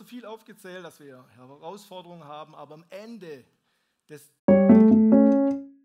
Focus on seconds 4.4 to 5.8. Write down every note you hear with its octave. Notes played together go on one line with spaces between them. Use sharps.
G3 C#5
A3
A3
C#4